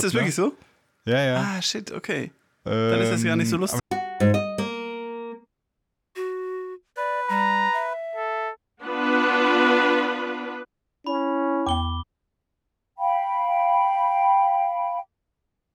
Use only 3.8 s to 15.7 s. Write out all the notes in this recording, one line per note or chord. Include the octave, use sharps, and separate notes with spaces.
F#4
G#2
D#5
A#3
F#4
B4 D5
G3 A#5
E5
A4
B3 D4 F4 B4
C#4 E4 B5
E2 B3 G5 D6 G7
F5 G5 B5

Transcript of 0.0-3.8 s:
ist das ne? wirklich so? Ja, ja. Ah, shit, okay. Dann ist das gar nicht so Ähm, lustig.